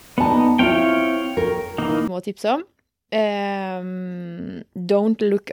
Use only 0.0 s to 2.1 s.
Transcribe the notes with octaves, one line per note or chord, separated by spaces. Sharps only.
B3 D#4 D5 A5
C4 E4 F4 C#5 F5 G5
A#4
E3 A#3 D#4